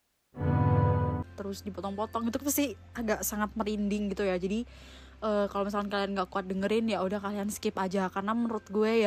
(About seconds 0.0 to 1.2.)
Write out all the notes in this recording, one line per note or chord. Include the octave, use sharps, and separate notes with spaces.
F2 G#2 B2 D3 B3